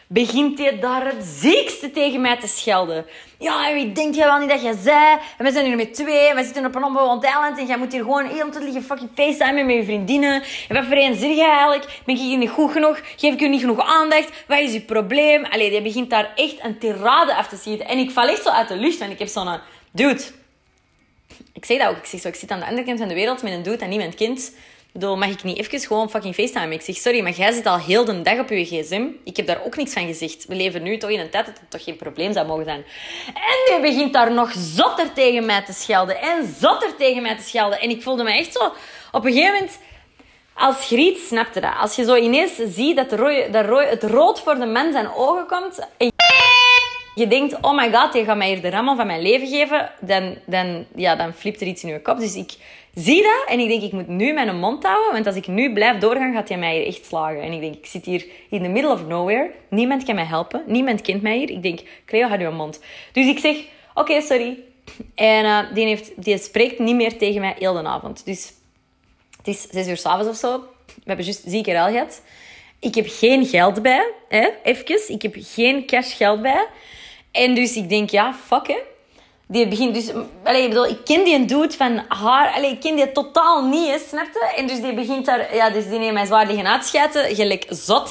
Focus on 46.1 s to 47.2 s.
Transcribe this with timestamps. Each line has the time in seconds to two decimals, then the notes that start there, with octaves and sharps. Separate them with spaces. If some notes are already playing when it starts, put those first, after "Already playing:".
46.20 F5
46.30 C5
46.40 B4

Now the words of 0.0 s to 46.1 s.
begint hij daar het ziekste tegen mij te schelden. Ja, wie denkt jij wel niet dat jij zei? En we zijn hier met twee, we zitten op een onbewoond eiland en jij moet hier gewoon heel tijd liggen fucking facetimen met je vriendinnen. En wat voor een jij eigenlijk? Ben ik hier niet goed genoeg? Geef ik u niet genoeg aandacht? Wat is je probleem? Allee, die begint daar echt een tirade af te schieten. En ik val echt zo uit de lucht, want ik heb zo'n... Dude, ik zeg dat ook. Ik zeg zo, ik zit aan de andere kant van de wereld met een dude en een kind. Ik mag ik niet even gewoon fucking FaceTime? Ik zeg, sorry, maar jij zit al heel de dag op je gsm. Ik heb daar ook niks van gezegd. We leven nu toch in een tijd dat het toch geen probleem zou mogen zijn. En nu begint daar nog zotter tegen mij te schelden. En zotter tegen mij te schelden. En ik voelde me echt zo... Op een gegeven moment... Als griet snapte dat. Als je zo ineens ziet dat, het rood voor de mens zijn ogen komt en